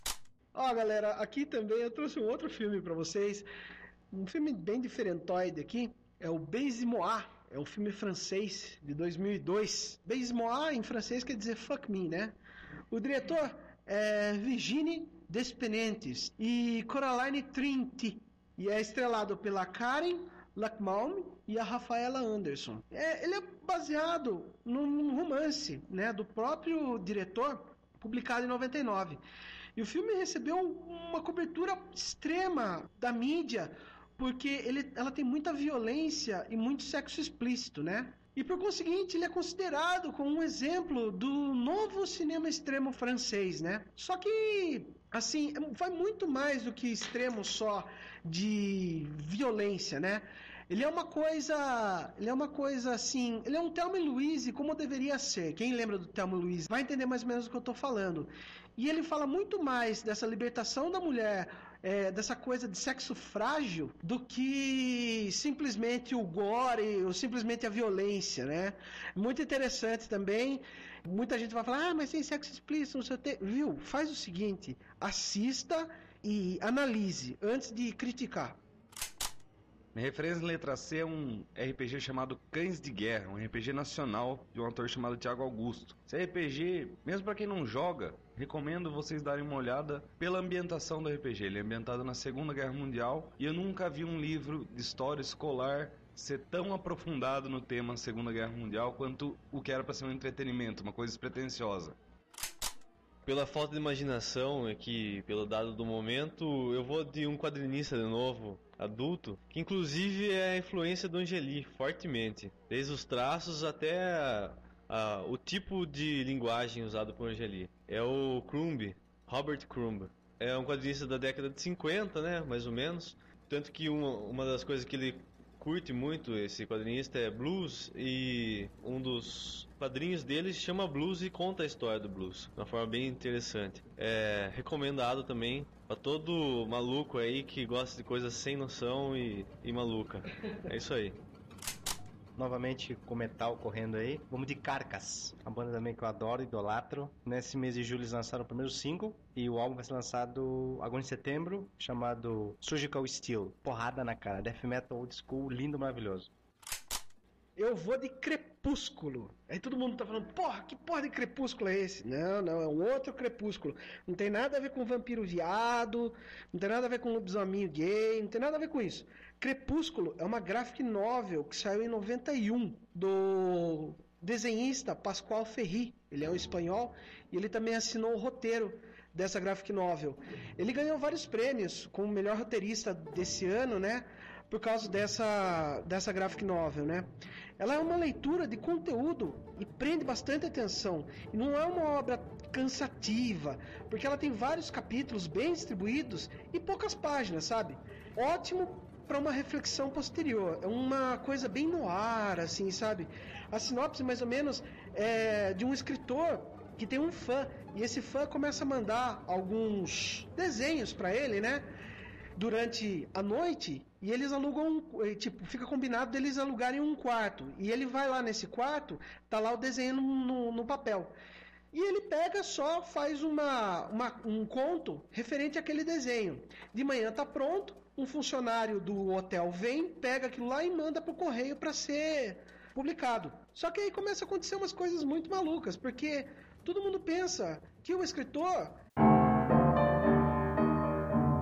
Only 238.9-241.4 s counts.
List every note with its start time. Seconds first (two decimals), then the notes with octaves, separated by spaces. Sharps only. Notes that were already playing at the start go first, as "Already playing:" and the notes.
238.97 D2 C3 D#3 A3
239.50 D#2 D3 F3 D#5
239.76 D5
240.03 D#2 D3 G3 D#5
240.57 D#2 D#3 G3 D#5
240.84 D5
241.10 F1 D#2 D3 D#5